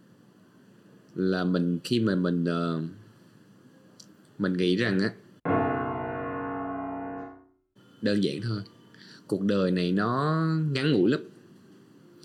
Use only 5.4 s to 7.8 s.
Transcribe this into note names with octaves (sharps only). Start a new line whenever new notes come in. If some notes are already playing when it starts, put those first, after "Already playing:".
F#1 B1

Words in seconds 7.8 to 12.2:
đơn giản thôi cuộc đời này nó ngắn ngủi lắm.